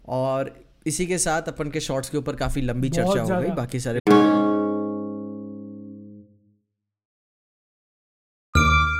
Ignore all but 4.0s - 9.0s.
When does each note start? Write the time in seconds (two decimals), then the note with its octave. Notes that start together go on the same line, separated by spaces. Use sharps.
4.07 G#2 C#4
8.55 D#2 D6 F6 D7